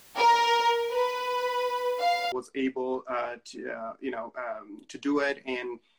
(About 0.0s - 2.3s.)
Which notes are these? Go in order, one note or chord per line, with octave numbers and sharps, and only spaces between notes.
A#4
B4
F5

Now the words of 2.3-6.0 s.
was able uh, to uh, you know um, to do it and